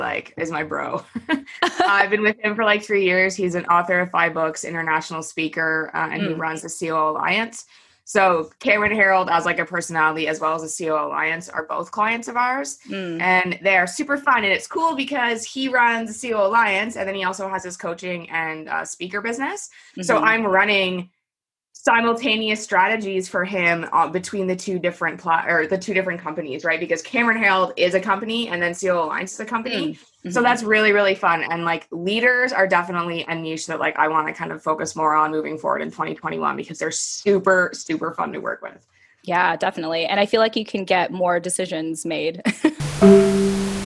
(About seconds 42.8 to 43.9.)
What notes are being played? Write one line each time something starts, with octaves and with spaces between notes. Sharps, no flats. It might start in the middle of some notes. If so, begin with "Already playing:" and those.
Already playing: D3
G3 G4